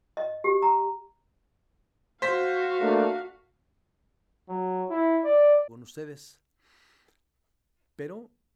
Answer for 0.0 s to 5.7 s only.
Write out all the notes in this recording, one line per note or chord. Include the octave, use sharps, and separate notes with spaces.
D#5
G4
A#5
F#4 C5 F5 B6
A3 A#3 D4
F#3
E4
D5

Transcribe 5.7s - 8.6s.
con ustedes. Pero